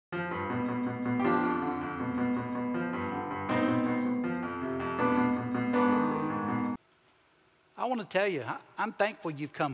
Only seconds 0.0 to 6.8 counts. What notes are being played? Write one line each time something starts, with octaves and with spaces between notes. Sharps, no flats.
F3
G2
B2
B2
B2
B2
G4
F3 D4 F4
F2
D3
F2
B2
B2
B2
B2
F3
G2
D3
G2
B2 C4 D#4
B2
B2
B2
F3
F2
C3
F2
B2 B3 D4
B2
B2
B2
G#2 B3 D4
D#3
D#3
G#2
B2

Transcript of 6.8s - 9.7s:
I want to tell you, I'm thankful you've come